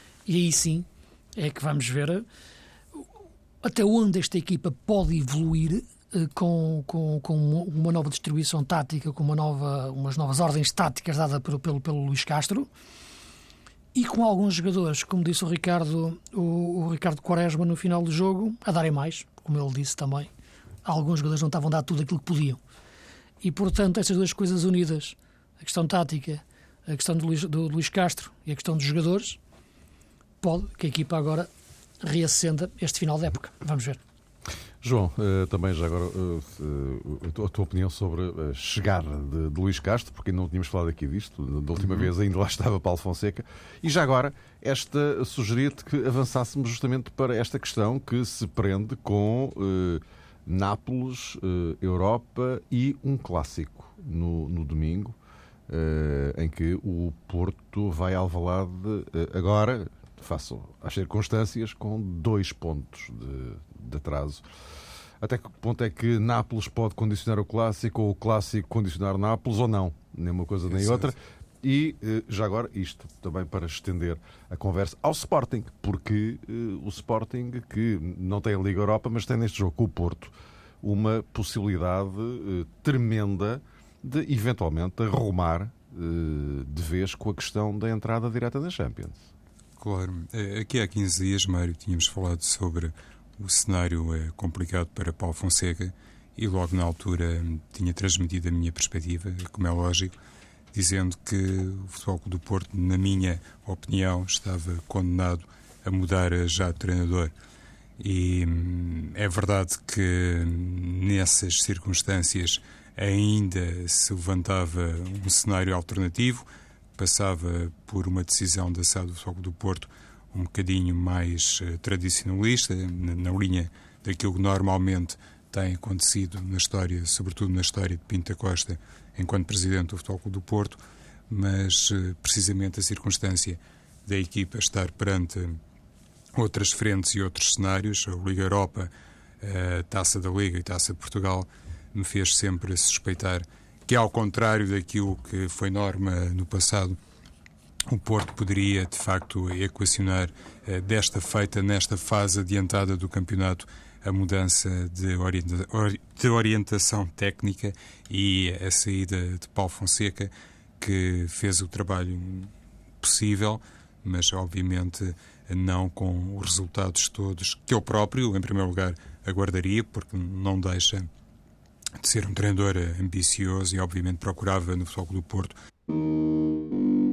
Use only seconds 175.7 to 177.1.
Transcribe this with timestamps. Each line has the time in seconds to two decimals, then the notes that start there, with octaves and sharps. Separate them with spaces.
175.89 D#2
176.71 G1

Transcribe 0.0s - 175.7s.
e aí sim é que vamos ver até onde esta equipa pode evoluir com, com, com uma nova distribuição tática, com uma nova, umas novas ordens táticas dadas pelo, pelo, pelo Luís Castro e com alguns jogadores, como disse o Ricardo, o, o, Ricardo Quaresma no final do jogo, a darem mais, como ele disse também. Alguns jogadores não estavam a dar tudo aquilo que podiam. E, portanto, estas duas coisas unidas, a questão tática, a questão do Luís, do Luís Castro e a questão dos jogadores, pode que a equipa agora reacenda este final de época. Vamos ver. João, eh, também já agora eh, a tua opinião sobre a chegada de, de Luís Castro, porque não tínhamos falado aqui disto, da última uhum. vez ainda lá estava Paulo Fonseca, e já agora esta sugeria-te que avançássemos justamente para esta questão que se prende com eh, Nápoles, eh, Europa e um clássico no, no domingo, eh, em que o Porto vai ao Valade eh, agora, faço as circunstâncias, com dois pontos de, de atraso. Até que ponto é que Nápoles pode condicionar o clássico ou o clássico condicionar Nápoles ou não? Nem uma coisa nem outra. E eh, já agora, isto também para estender a conversa ao Sporting, porque uh, o Sporting, que não tem a Liga Europa, mas tem neste jogo com o Porto uma possibilidade uh, tremenda de eventualmente arrumar de vez com a questão da entrada direta da Champions. Claro. Aqui há 15 dias, Mário, tínhamos falado sobre o cenário é complicado para Paulo Fonseca e logo na altura tinha transmitido a minha perspectiva, como é lógico, dizendo que o Futebol do Porto, na minha opinião, estava condenado a mudar já de treinador. E hum, é verdade que nessas circunstâncias ainda se levantava um cenário alternativo, passava por uma decisão da SAD do Futebol do Porto um bocadinho mais uh, tradicionalista, na, na, linha daquilo que normalmente tem acontecido na história, sobretudo na história de Pinta Costa, enquanto presidente do Futebol Clube do Porto, mas uh, precisamente a circunstância da equipa estar perante outras frentes e outros cenários, a Liga Europa, a Taça da Liga e Taça de Portugal, me fez sempre suspeitar que, ao contrário daquilo que foi norma no passado, o Porto poderia, de facto, equacionar eh, desta feita, nesta fase adiantada do campeonato, a mudança de, orienta de orientação técnica e a saída de Paulo Fonseca, que fez o trabalho possível, mas obviamente não com os resultados todos que eu próprio, em primeiro lugar, aguardaria, porque não deixa de ser um treinador ambicioso e obviamente procurava no Futebol do Porto